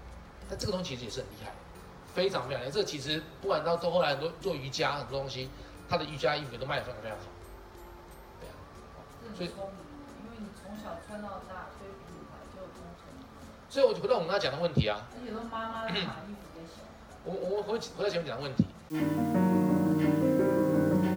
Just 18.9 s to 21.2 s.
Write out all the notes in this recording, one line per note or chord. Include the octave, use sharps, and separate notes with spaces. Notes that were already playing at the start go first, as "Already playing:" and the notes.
Already playing: D#3
G2
A#3
F#3
D#3
G2
D#3
G2
C4
G3
D#3
G2
F#3